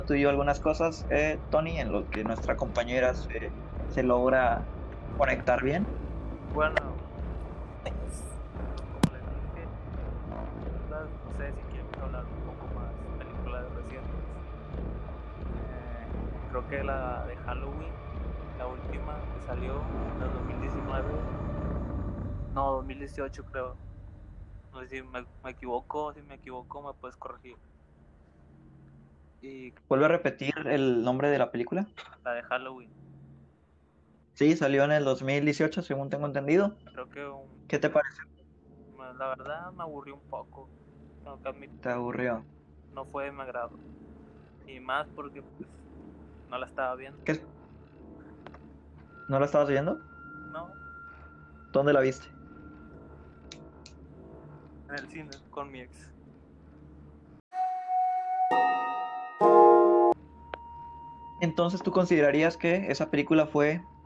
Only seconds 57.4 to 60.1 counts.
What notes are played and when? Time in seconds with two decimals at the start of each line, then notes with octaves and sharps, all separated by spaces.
57.53 F#5
58.51 A#5 D#6 E6
59.41 G#3 F4 A#4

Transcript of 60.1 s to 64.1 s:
Entonces, ¿tú considerarías que esa película fue